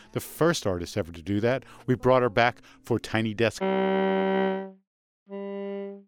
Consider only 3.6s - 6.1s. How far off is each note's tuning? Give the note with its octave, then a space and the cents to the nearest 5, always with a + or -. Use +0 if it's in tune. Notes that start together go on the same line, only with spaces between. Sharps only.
G3 -35
G3 +25